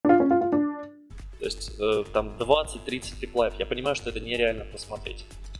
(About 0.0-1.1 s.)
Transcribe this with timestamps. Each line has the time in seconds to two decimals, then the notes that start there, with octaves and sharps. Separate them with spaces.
0.05 D4
0.09 F4
0.20 C#4
0.31 F4
0.41 F4
0.52 D4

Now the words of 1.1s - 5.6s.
То есть э, там 20-30 реплаев. Я понимаю, что это нереально посмотреть.